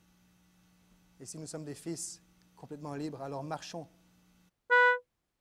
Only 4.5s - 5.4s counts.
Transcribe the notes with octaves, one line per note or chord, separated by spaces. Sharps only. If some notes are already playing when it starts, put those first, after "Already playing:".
B4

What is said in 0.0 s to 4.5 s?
Et si nous sommes des fils complètement libres, alors marchons